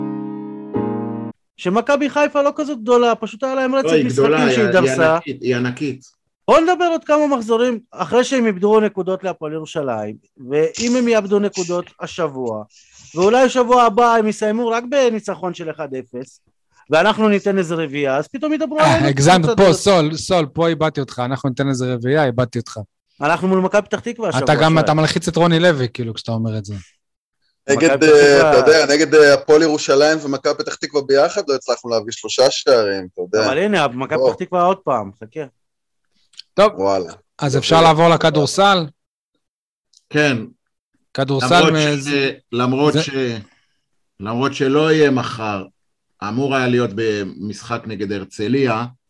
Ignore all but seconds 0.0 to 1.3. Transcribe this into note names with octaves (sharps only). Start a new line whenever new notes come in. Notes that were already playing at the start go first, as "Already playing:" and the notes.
Already playing: C#3 G#3 D#4
A#2 G#3 D#4 G#4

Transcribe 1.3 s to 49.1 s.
שמכבי חיפה לא כזאת גדולה, פשוט היה להם רצף היא משחקים היא- שהיא היא דרסה. ענקית, היא ענקית. בואו נדבר עוד כמה מחזורים אחרי שהם איבדו נקודות להפועל ירושלים, ואם הם יאבדו נקודות השבוע, ואולי שבוע הבא הם יסיימו רק בניצחון של 1-0, ואנחנו ניתן איזה רביעייה, אז פתאום ידברו עלינו. אה, הגזמת קצת- פה, סול, סול, פה איבדתי אותך, אנחנו ניתן איזה רביעייה, איבדתי אותך. אנחנו מול מכבי פתח תקווה השבוע. אתה גם. אתה מלחיץ את רוני לוי, כאילו, כשאתה אומר את זה. נגד, אה, אתה יודע, נגד אה, הפועל ירושלים ומכבי פתח תקווה ביחד לא הצלחנו להביא שלושה שערים, אתה יודע, אבל הנה, מכבי בוא. פתח תקווה עוד פעם, חכה. וואלה. אז אפשר לעבור לכדורסל? כן, כדורסל, למרות, מ- ש... למרות, זה- ש... למרות שלא יהיה מחר, אמור היה להיות במשחק נגד הרצליה.